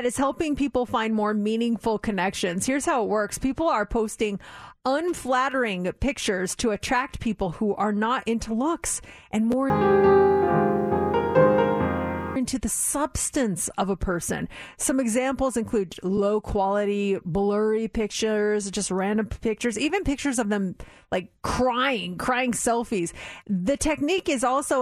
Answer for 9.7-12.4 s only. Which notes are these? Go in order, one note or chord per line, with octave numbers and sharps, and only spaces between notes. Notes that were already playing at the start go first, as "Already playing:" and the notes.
Already playing: F2 D#3 G#3 C4 G#4
G4
F2 G4
F4
D#3 G#3 C4 G4
F2 G#4
A#4
D#3 G#3 C4 C5
A#4
F2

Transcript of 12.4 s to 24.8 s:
into the substance of a person. Some examples include low quality, blurry pictures, just random pictures, even pictures of them like crying, crying selfies. The technique is also